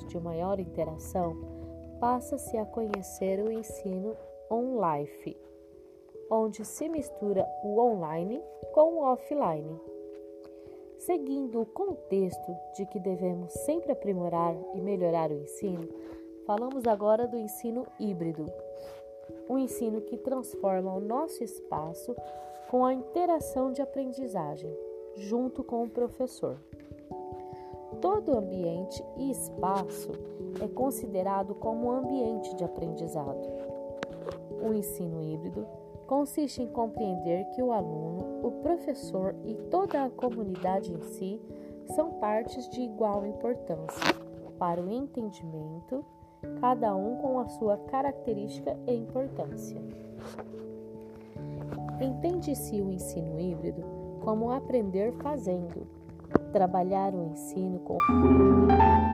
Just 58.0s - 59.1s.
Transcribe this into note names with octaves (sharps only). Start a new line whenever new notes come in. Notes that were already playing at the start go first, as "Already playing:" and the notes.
Already playing: D6
E2
C3
G3
E2
E2
G5
D2 A5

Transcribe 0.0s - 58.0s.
de maior interação, passa-se a conhecer o ensino on-life, onde se mistura o online com o offline. Seguindo o contexto de que devemos sempre aprimorar e melhorar o ensino, falamos agora do ensino híbrido, um ensino que transforma o nosso espaço com a interação de aprendizagem, junto com o professor. Todo ambiente e espaço é considerado como ambiente de aprendizado. O ensino híbrido consiste em compreender que o aluno, o professor e toda a comunidade em si são partes de igual importância para o entendimento, cada um com a sua característica e importância. Entende-se o ensino híbrido como aprender fazendo, trabalhar o ensino com